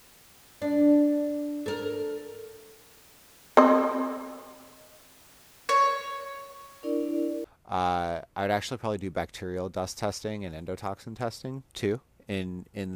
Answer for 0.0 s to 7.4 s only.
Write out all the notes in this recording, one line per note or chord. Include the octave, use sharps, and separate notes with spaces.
D4
A4 A#4
C4 D#5
C#5
D4 E4 A#4 D5